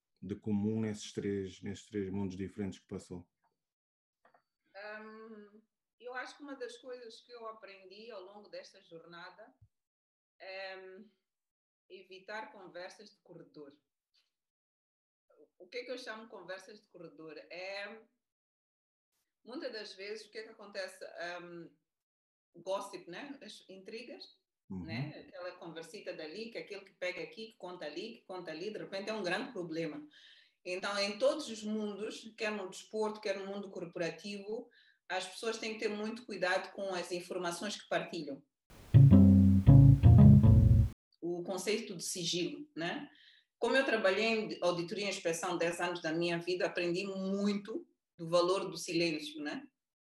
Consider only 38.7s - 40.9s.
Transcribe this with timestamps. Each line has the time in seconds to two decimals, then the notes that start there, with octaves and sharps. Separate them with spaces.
38.94 A2 C#3
39.11 F#2 F#3 G3 C4
39.66 A#1 A2 C#3 C#4
40.03 D1 F2 A#2
40.18 A1 F2 C#3 G#3
40.43 F1 B1 A2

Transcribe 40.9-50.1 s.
O conceito de sigilo, né? Como eu trabalhei em auditoria e inspeção 10 anos da minha vida, aprendi muito do valor do silêncio, né?